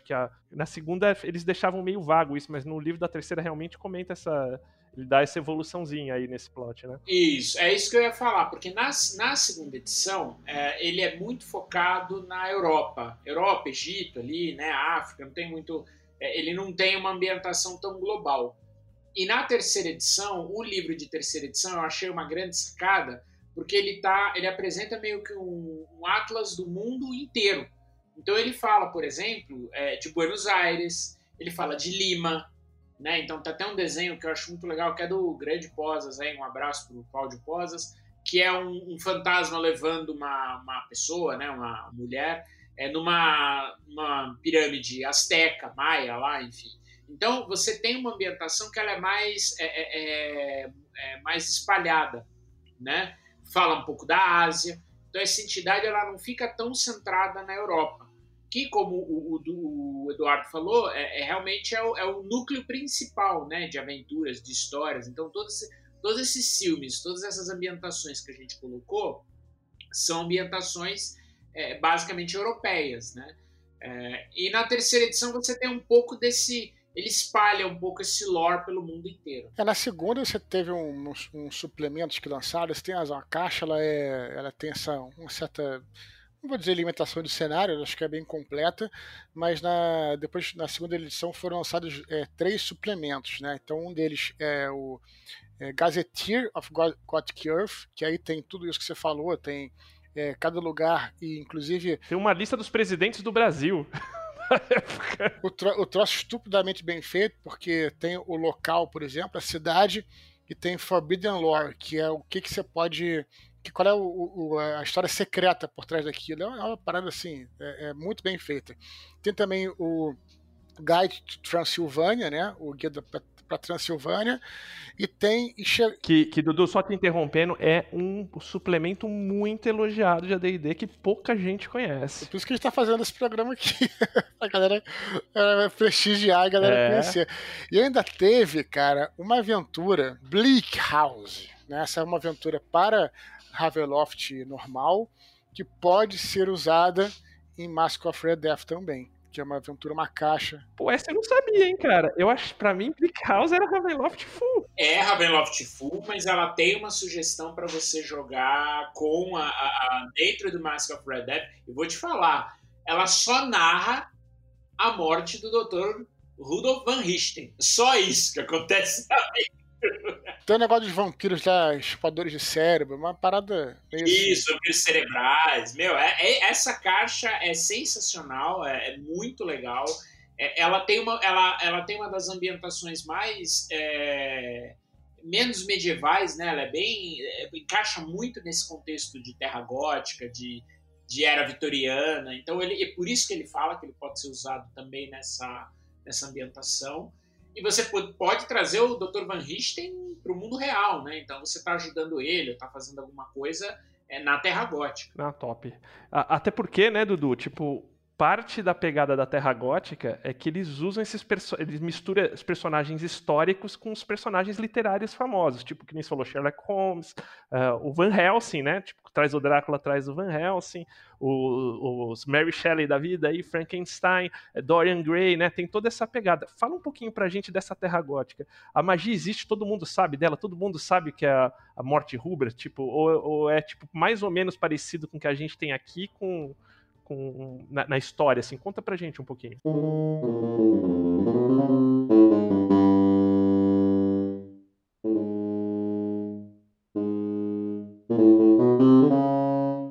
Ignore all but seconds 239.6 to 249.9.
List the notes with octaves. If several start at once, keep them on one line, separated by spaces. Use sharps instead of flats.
D#3
D3
D#3
B2
A#2
A#2
A2
G2
F#2
F2
F2
G2
A#2
B2
C3
C#3
C3
A2
G#2
G2
G2
A2
G#2
G#2
A#2
A2
A2
B2
C3
D3
C#3